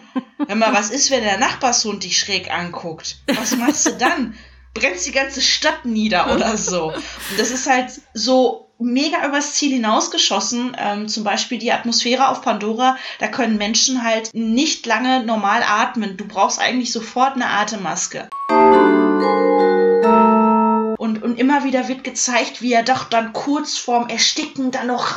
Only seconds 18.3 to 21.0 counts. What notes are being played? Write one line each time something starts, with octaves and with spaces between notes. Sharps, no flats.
C#6
A#3 D#4 G4 C5 E5 A5
G3 D4 F#4 A4 B5 C6
A#4 C5 G#5
G3 F#4 A#4
A3 A4 E5 A#5 E6